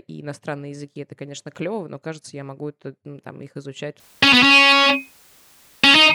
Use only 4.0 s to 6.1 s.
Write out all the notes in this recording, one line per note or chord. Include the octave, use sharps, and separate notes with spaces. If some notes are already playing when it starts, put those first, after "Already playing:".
C#4
B3
C#4
C#4
D#4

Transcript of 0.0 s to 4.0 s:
и иностранные языки— это, конечно, клево, но, кажется, я могу это, ну, там, их изучать